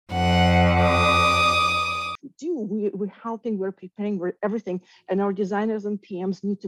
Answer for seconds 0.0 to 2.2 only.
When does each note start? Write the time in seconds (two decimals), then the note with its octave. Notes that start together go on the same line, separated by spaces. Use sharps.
0.13 F2 F#5
0.82 D6 D#6